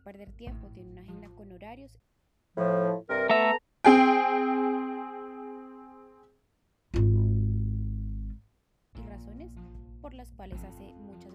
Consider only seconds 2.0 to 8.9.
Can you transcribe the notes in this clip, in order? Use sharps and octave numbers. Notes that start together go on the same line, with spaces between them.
A2 F3
G2 C3 A#4
A3 B3 A4 E5 A#5
C4 G#4 G5
G#1 F4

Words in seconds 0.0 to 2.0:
perder tiempo, tiene una agenda con horarios